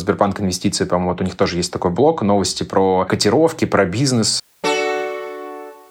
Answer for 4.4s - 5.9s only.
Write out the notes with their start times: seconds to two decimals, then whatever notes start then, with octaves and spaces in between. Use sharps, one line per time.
4.64 D4 F#4 A4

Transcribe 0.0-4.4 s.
Сбербанк инвестиции, по-моему, вот у них тоже есть такой блок, новости про котировки, про бизнес.